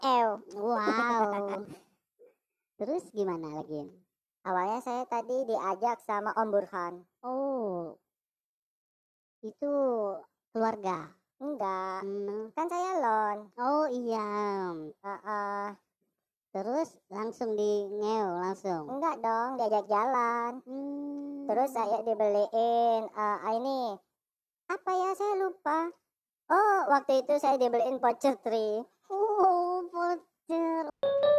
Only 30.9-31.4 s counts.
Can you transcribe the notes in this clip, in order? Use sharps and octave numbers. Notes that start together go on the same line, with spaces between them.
C#5
D5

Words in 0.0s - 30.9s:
ew Wow. Terus gimana lagi? Awalnya saya tadi diajak sama Om Burhan Oh, itu keluarga. Enggak Hmm. Kan saya lon Oh iya. Heeh. Terus langsung di ngeo langsung. Enggak dong diajak jalan. Hmm. Terus saya dibeliin eh, ini. Apa ya saya lupa. Oh waktu itu saya dibeliin voucher tree Oh, voucher